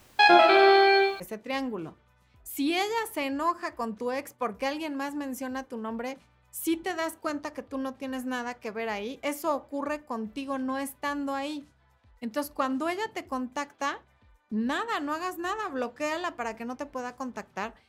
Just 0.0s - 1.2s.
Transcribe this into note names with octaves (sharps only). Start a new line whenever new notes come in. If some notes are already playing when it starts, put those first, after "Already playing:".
G#5
F4
E5
G4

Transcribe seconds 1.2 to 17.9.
ese triángulo. Si ella se enoja con tu ex porque alguien más menciona tu nombre, si te das cuenta que tú no tienes nada que ver ahí, eso ocurre contigo no estando ahí. Entonces, cuando ella te contacta, nada, no hagas nada, bloqueala para que no te pueda contactar